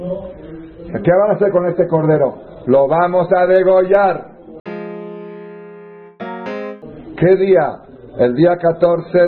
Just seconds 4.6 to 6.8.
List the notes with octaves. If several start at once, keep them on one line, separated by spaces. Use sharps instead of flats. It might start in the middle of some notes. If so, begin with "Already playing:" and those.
F3 G#3
F#3 A#3
G#3 C4